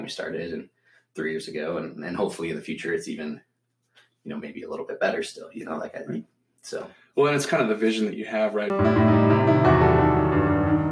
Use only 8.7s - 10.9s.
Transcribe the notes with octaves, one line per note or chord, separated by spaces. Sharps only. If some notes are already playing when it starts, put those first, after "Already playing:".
Already playing: G3
A2
E4
A2
D#4
G3
C3 E4
D#3 E4
E2 F#4
G3 A4
D#3
F#3
G2
G2
D#3